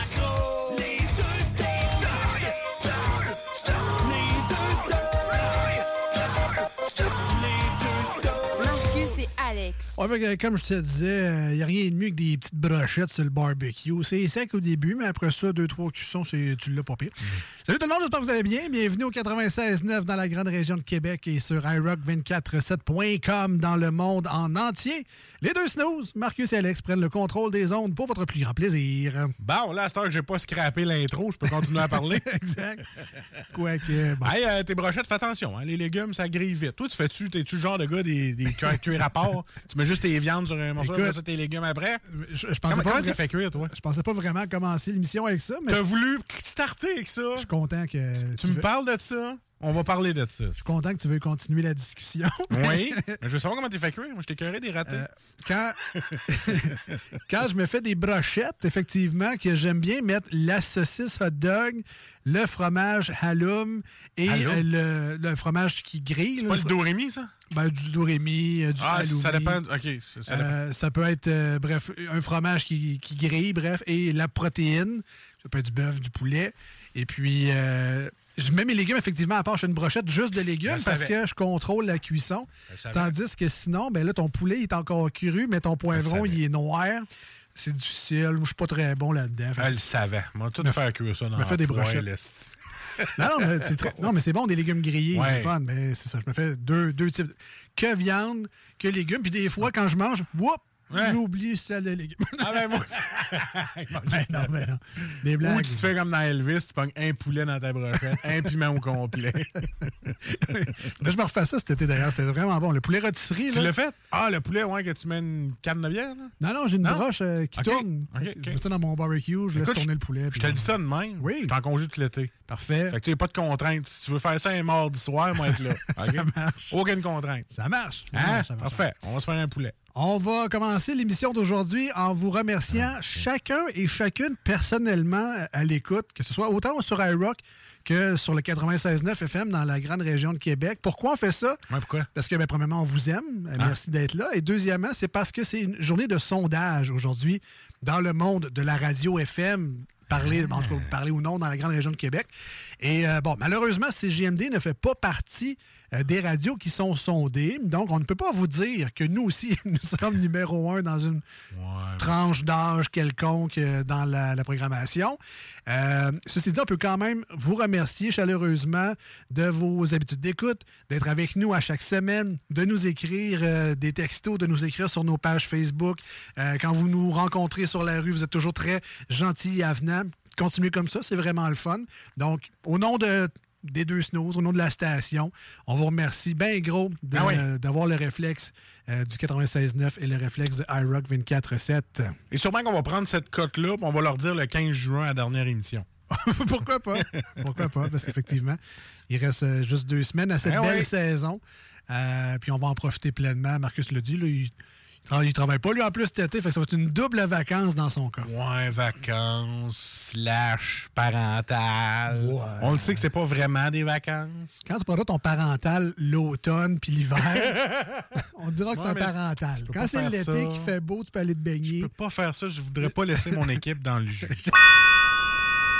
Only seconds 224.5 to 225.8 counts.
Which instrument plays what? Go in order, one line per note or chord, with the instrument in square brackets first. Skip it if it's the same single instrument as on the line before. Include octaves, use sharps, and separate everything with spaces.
[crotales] C#6 D#6 F#6 A#6 D#7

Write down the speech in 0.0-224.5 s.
Comme je te disais, il n'y a rien de mieux que des petites brochettes sur le barbecue. C'est sec au début, mais après ça, deux, trois cuissons, c'est- tu l'as pas pire. Salut tout le monde, j'espère que vous allez bien. Bienvenue au 96.9 dans la grande région de Québec et sur iRock247.com dans le monde en entier. Les deux snooze, Marcus et Alex, prennent le contrôle des ondes pour votre plus grand plaisir. Bon, là, à cette heure que j'ai pas scrappé l'intro, je peux continuer à parler. exact. Quoique, bon. Hey, euh, tes brochettes, fais attention, hein, les légumes, ça grille vite. Toi, tu fais-tu, t'es-tu le genre de gars des, des cuir, cuir à part? Tu mets juste tes viandes sur un morceau, Écoute, après ça, tes légumes après? Je, je pensais Comment, pas comment vra- cuire, toi? Je pensais pas vraiment commencer l'émission avec ça, mais T'as voulu starter avec ça? je suis content que Tu me veux- parles de ça? On va parler de ça. Je suis content que tu veuilles continuer la discussion. Oui. Je veux savoir comment t'es fait cuire. Moi, je t'ai curé des ratés. Euh, quand, quand je me fais des brochettes, effectivement, que j'aime bien mettre la saucisse hot dog, le fromage halloum et Halloum? le, le fromage qui grille. c'est pas le Dorémy, ça? ben, du dorémy, euh, du Ah, halloumi. ça dépend. OK. Ça, ça dépend. Euh, ça peut être, euh, bref, un fromage qui, qui grille, bref, et la protéine. Ça peut être du bœuf, du poulet. Et puis, euh, je mets mes légumes, effectivement, à part, je fais une brochette juste de légumes parce que je contrôle la cuisson. Tandis que sinon, ben là, ton poulet il est encore cru, mais ton poivron, il est noir. C'est difficile. Moi, je suis pas très bon là-dedans. Elle le savait. Moi, tout Me- faire cuire ça dans me fait des brochettes. Non, non, mais c'est très- non, mais c'est bon, des légumes grillés, Ouais. c'est fun, mais c'est ça. Je me fais deux, deux types. Que viande, que légumes. Puis des fois, quand je mange, whoop, J'oublie celle de légumes. Ah, ben, moi, Ben non, ben non. Des Ou blagues. tu te fais comme dans Elvis, tu pognes un poulet dans ta brochette, un piment au complet. Là, je me refais ça cet été d'ailleurs. C'était vraiment bon. Le poulet rôtisserie, tu l'as fait? Ah, le poulet, ouais, que tu mets une canne de bière, là? Non, non, j'ai une Non? broche euh, qui Ok, tourne. Je mets ça dans mon barbecue, je laisse tourner le poulet. Je te dis ça de même. Oui. Je en congé tout l'été. Parfait. Fait que tu n'as pas de contrainte. Si tu veux faire ça un mardi soir, moi, être là. Ça marche. Aucune contrainte. Ça marche. Hein? marche, ça marche. Parfait. On va se faire un poulet. On va commencer l'émission d'aujourd'hui en vous remerciant chacun et chacune personnellement à l'écoute, que ce soit autant sur iRock que sur le 96.9 FM dans la grande région de Québec. Pourquoi on fait ça? Ouais, pourquoi? Parce que, ben, premièrement, on vous aime. Euh, Merci d'être là. Et deuxièmement, c'est parce que c'est une journée de sondage aujourd'hui dans le monde de la radio FM. Parler, en tout cas, parler ou non dans la grande région de Québec. Et euh, bon, malheureusement, CGMD ne fait pas partie euh, des radios qui sont sondées. Donc, on ne peut pas vous dire que nous aussi, nous sommes numéro un dans une Ouais. tranche d'âge quelconque euh, dans la, la programmation. Ceci dit, on peut quand même vous remercier chaleureusement de vos habitudes d'écoute, d'être avec nous à chaque semaine, de nous écrire des textos, de nous écrire sur nos pages Facebook. Quand vous nous rencontrez sur la rue, vous êtes toujours très gentils et avenants. Continuez comme ça, c'est vraiment le fun. Donc, au nom de des deux snows, au nom de la station, on vous remercie bien gros Ah oui. euh, d'avoir le réflexe euh, du 96.9 et le réflexe de iRock 24.7. Et sûrement qu'on va prendre cette cote-là, on va leur dire le 15 juin à la dernière émission. Pourquoi pas? Pourquoi pas? Parce qu'effectivement, il reste euh, juste deux semaines à cette Eh belle oui. saison. Euh, puis on va en profiter pleinement. Marcus l'a dit, là, il, il tra- il travaille pas lui en plus cet été, fait que ça va être une double vacance dans son cas. Ouais, vacances, slash, parental. Ouais. On le sait que c'est pas vraiment des vacances. Quand tu prendras ton parental l'automne puis l'hiver, on dira que c'est un parental. Quand c'est l'été qui fait beau, tu peux aller te baigner. Je peux pas faire ça, je voudrais pas laisser mon équipe dans le jus.